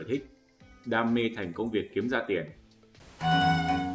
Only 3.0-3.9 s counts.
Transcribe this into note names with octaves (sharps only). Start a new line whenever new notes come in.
E2 F#5
F#2
E2
F#2